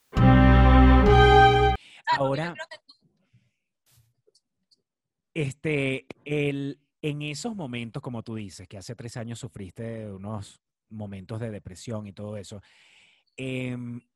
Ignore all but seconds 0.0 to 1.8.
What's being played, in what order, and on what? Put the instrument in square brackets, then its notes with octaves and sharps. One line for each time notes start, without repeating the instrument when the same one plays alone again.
[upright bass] B1 [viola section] G3 C4
[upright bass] B1 [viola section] G#4 G5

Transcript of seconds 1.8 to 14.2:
Ahora- tú- Este, el, en esos momentos, como tú dices, que hace tres años sufriste unos momentos de depresión y todo eso, em,